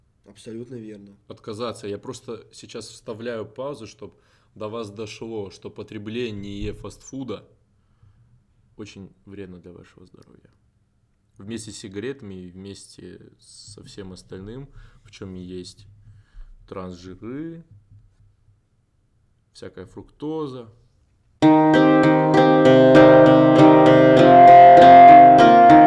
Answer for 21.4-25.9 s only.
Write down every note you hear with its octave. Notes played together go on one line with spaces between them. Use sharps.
D#3
C4 G4
D#3
C4 G4
C3
D#3 G3 C4
C3
D#3 G3 C4
C3
F3 C4
C3
F3 C4
D#3
A#3 F4 A#4
D#3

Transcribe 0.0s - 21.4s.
абсолютно верно. Отказаться. Я просто сейчас вставляю паузу, чтобы до вас дошло, что потребление фастфуда очень вредно для вашего здоровья. Вместе с сигаретами и вместе со всем остальным, в чем есть трансжиры, всякая фруктоза,